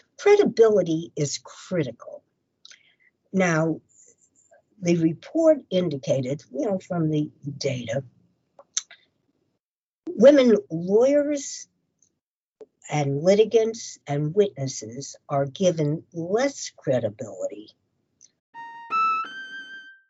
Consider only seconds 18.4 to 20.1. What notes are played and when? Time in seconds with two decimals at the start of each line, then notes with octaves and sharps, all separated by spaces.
18.55 A#5
18.91 E6
19.27 G6